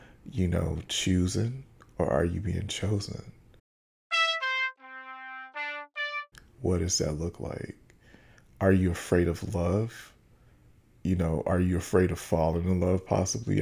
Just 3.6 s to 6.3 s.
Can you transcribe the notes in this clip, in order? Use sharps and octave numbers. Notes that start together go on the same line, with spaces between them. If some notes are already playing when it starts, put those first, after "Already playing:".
E5
C5
C4
D4
D5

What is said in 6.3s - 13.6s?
what does that look like are you afraid of love you know, are you afraid of falling in love possibly?